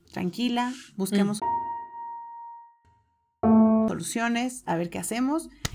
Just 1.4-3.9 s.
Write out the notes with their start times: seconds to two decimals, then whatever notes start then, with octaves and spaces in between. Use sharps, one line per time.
1.42 A#5
3.43 A3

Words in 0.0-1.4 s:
tranquila, busquemos mm.